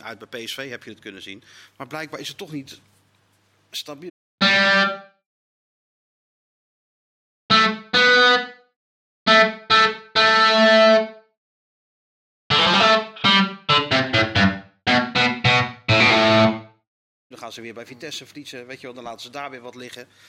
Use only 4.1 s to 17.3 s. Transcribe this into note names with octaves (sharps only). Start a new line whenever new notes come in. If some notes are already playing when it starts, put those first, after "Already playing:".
G3
A3
B3
A3
A3
A3
D3
E3
F3
G3
A3
G3
D3
C3
A2
G2
B2
B2
B2
A2
B2
A2